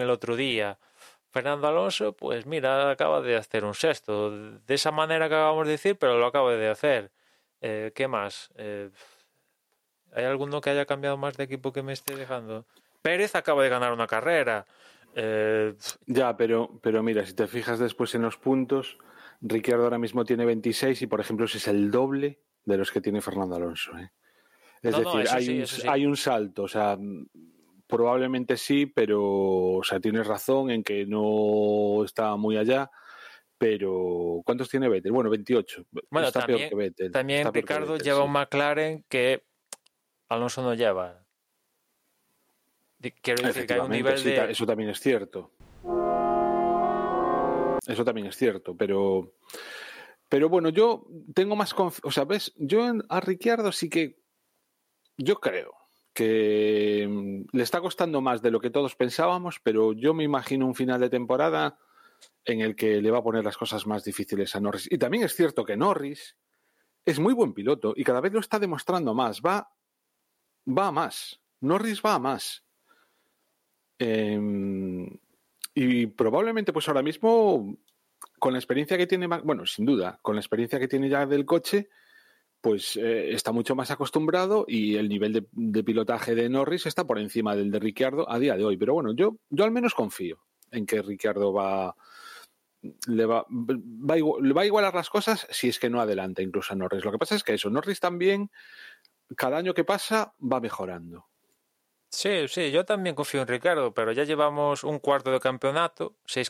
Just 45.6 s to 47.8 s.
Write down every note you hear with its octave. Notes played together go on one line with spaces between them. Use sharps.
E2 B2 G#3 F4
F#4
E2 C#3 F3
G4